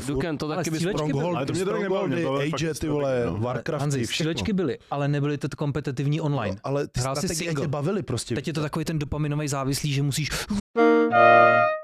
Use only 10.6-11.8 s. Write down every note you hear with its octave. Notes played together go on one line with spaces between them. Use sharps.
A#3 D#4
A#2 D#5 F5